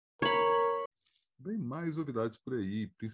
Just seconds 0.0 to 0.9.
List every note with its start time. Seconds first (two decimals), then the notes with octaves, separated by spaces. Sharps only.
0.22 A#4 C#5 B5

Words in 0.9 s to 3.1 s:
vem mais novidades por aí.